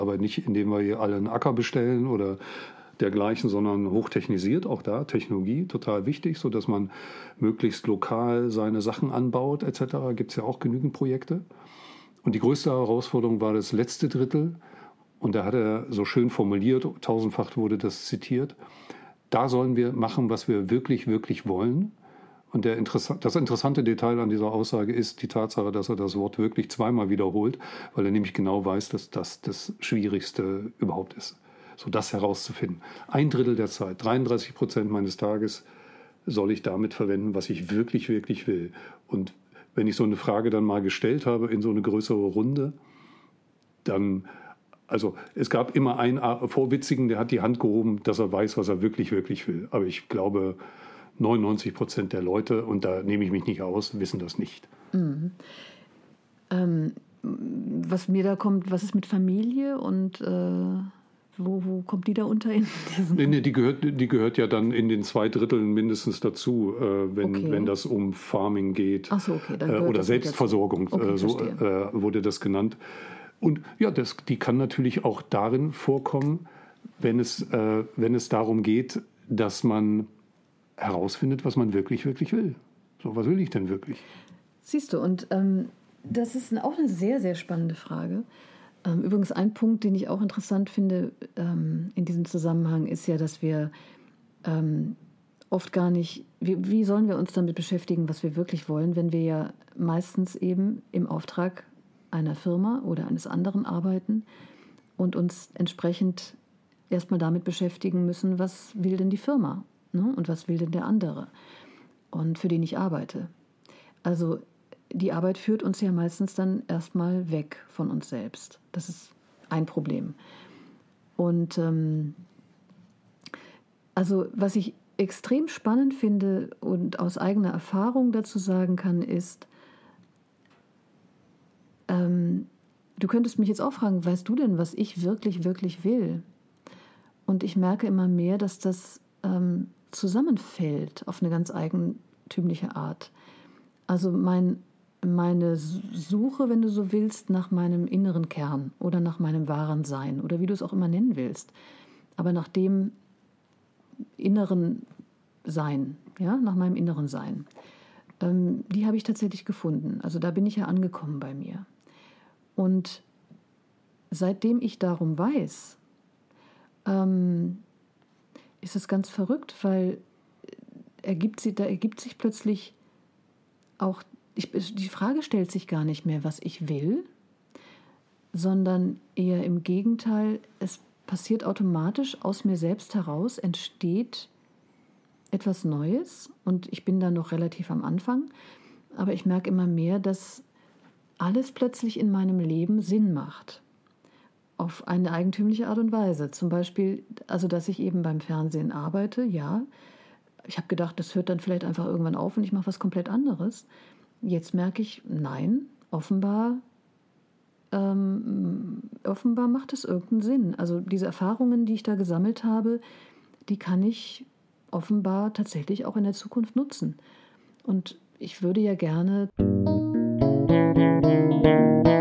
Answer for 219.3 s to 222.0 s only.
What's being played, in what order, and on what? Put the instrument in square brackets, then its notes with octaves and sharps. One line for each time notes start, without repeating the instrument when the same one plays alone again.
[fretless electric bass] G2 [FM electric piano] A#2
[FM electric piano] D#4
A#2
[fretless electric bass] C#3 [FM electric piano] E4
[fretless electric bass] E3 [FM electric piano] C#4
[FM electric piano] C#3 [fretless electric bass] E3
[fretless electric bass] D#3 [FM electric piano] E4
[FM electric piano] A#3
[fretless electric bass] D#3
[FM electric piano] A#2
[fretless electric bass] E3 [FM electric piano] D#4